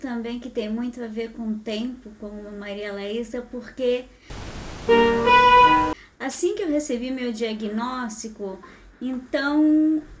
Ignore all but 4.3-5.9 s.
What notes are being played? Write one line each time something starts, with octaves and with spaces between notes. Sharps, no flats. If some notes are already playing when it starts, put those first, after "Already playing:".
G3 A#3 D4 A#4
B4
D#3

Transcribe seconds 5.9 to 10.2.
assim que eu recebi meu diagnóstico, então